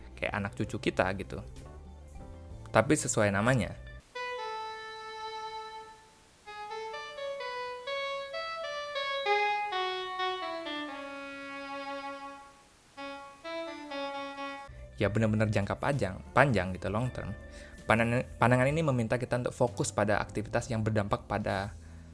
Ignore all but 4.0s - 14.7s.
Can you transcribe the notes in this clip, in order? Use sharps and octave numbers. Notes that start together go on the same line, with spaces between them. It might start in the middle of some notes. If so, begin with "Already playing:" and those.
B4
A4
G#4
A4
D5
C#5
B4
C#5
E5
D5
C#5
G#4
F#4
F#4
E4
D4
C#4
C#4
E4
D4
C#4
C#4
C#4